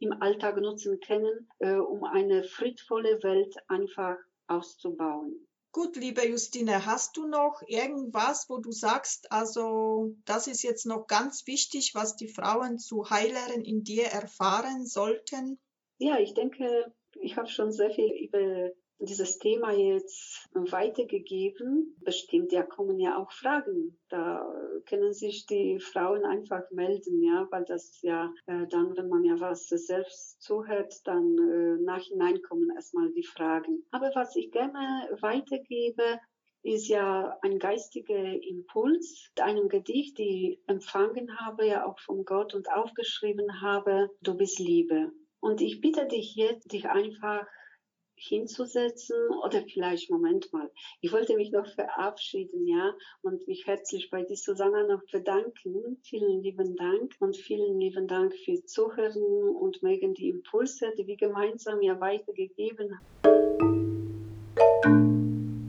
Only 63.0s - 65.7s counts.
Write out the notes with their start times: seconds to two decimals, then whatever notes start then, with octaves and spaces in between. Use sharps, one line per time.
63.24 D#4 G#4 A4 D5 E5
63.60 G#2 E4
64.57 A#4 C#5 D5 E5 A5
64.83 A#2 A3 D4 F#6 G6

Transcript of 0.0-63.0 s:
im Alltag nutzen können, äh, um eine friedvolle Welt einfach auszubauen. Gut, liebe Justine, hast du noch irgendwas, wo du sagst, also das ist jetzt noch ganz wichtig, was die Frauen zu Heileren in dir erfahren sollten? Ja, ich denke, ich habe schon sehr viel über dieses Thema jetzt weitergegeben. Bestimmt, ja, kommen ja auch Fragen. Da können sich die Frauen einfach melden, ja, weil das ja äh, dann, wenn man ja was selbst zuhört, dann äh, nachhinein kommen erstmal die Fragen. Aber was ich gerne weitergebe, ist ja ein geistiger Impuls, einem Gedicht, die empfangen habe, ja auch von Gott und aufgeschrieben habe, du bist Liebe. Und ich bitte dich jetzt, dich einfach hinzusetzen oder vielleicht, Moment mal, ich wollte mich noch verabschieden, ja, und mich herzlich bei dir Susanna noch bedanken. Vielen lieben Dank und vielen lieben Dank fürs Zuhören und mögen die Impulse, die wir gemeinsam ja weitergegeben